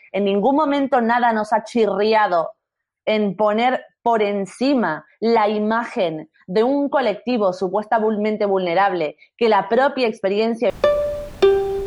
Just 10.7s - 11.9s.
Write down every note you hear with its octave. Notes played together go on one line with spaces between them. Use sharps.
D5
G4